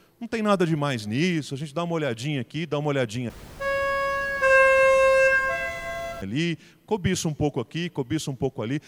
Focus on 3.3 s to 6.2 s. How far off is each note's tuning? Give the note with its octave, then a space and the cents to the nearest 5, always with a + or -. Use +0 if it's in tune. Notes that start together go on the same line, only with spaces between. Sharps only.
C#5 -5
C5 +30
E5 +40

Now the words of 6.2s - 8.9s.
ali, cobiça um pouco aqui, cobiça um pouco ali.